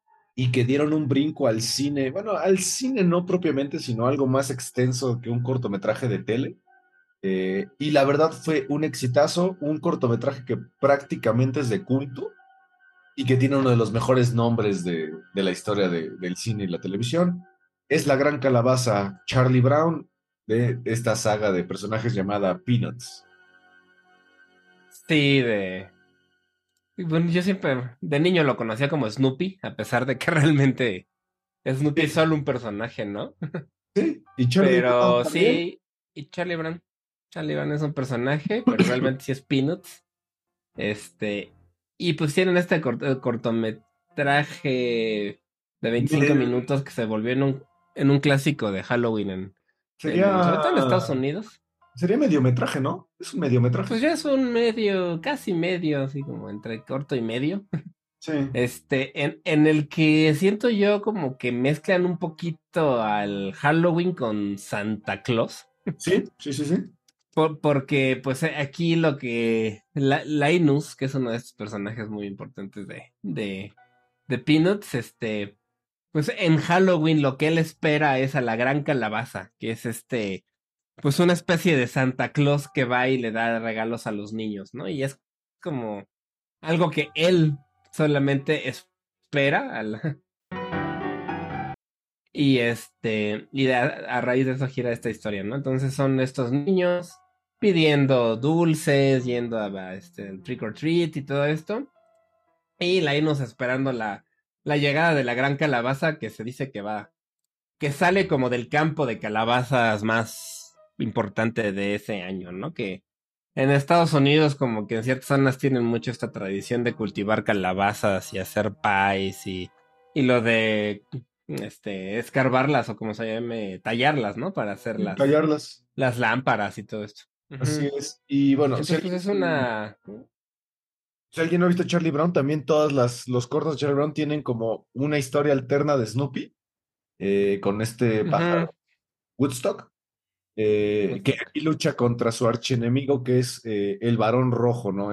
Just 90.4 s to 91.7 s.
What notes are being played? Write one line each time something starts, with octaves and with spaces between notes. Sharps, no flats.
F#3 B4
D2 G2 F#3 E4 G5 F#6
F3 D4 F#4 G4
F#2 E3 G#5
C#2 G5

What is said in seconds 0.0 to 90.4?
y que dieron un brinco al cine, bueno, al cine no propiamente, sino algo más extenso que un cortometraje de tele. Eh, y la verdad fue un exitazo, un cortometraje que prácticamente es de culto y que tiene uno de los mejores nombres de, de la historia de- del cine y la televisión. Es la gran calabaza Charlie Brown de esta saga de personajes llamada Peanuts. Sí, de. Bueno, yo siempre de niño lo conocía como Snoopy, a pesar de que realmente Snoopy es solo un personaje, ¿no? Sí, y Charlie Pero Brown sí, y Charlie Brown. Charlie Brown es un personaje, pero realmente sí es Peanuts. Este, y pusieron este cort- eh, cortometraje de 25 Bien. minutos que se volvió en un, en un clásico de Halloween en, sobre todo en Estados Unidos. Sería mediometraje, ¿no? Es un mediometraje. Pues ya es un medio, casi medio, así como entre corto y medio. sí. Este, en, en el que siento yo como que mezclan un poquito al Halloween con Santa Claus. Sí, sí, sí, sí. Por- porque, pues, eh, aquí lo que. La, Linus, que es uno de estos personajes muy importantes de, de, de Peanuts, este, pues en Halloween lo que él espera es a la gran calabaza, que es este, pues una especie de Santa Claus que va y le da regalos a los niños, ¿no? Y es como algo que él solamente espera